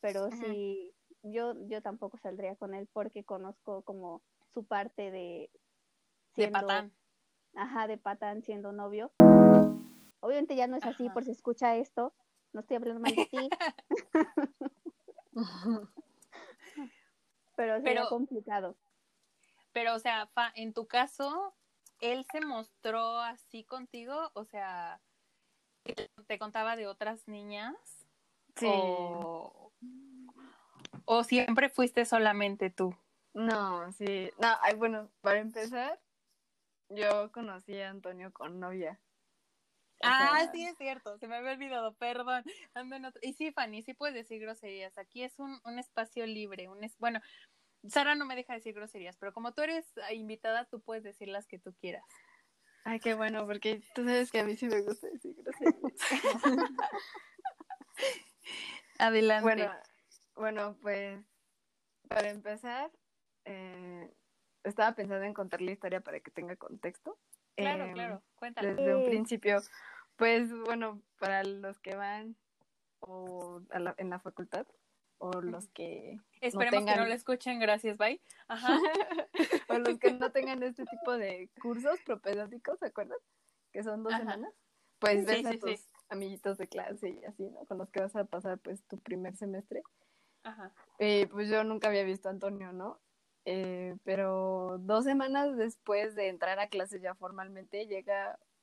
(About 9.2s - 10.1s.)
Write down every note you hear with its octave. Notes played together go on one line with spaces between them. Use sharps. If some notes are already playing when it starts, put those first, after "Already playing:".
Already playing: E3 G#3 B3 D#4